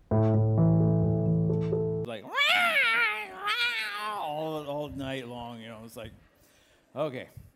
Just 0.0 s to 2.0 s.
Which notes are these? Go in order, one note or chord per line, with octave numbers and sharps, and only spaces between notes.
A2
A2
E3
A3
A2
E3
A4
A4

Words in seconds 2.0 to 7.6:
like, all, all night long, you no. It was like, okay,